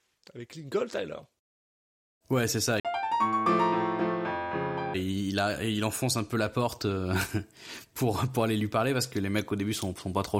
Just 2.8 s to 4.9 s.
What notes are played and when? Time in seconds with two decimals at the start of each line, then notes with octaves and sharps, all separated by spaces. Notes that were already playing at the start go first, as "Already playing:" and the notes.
2.85 F5
2.94 G5
3.03 A5
3.11 A#5
3.20 A2 C#6
3.33 C#6
3.46 F3 A3 D6
3.59 A#5
3.72 A2
3.99 F3 A3
4.25 F2
4.51 C#3 F3
4.78 G5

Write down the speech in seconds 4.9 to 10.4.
Il, il a, il enfonce un peu la porte euh, pour pour aller lui parler parce que les mecs au début sont sont pas trop